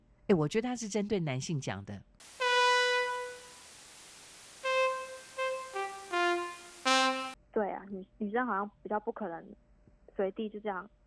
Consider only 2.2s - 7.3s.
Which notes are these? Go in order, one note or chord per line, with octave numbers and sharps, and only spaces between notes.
B4
C5
C5
G4
F4
C4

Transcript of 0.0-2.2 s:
哎，我觉得他是针对男性讲的。